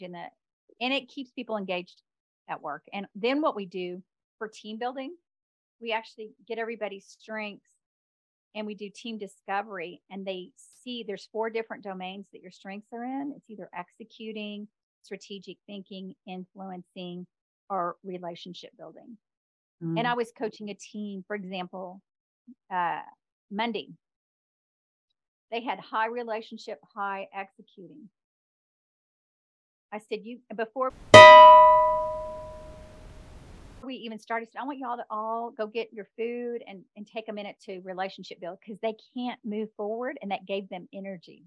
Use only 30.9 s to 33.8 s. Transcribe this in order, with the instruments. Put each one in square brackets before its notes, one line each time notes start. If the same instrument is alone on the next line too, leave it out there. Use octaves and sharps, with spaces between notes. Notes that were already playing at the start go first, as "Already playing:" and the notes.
[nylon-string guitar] D#5 [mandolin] B5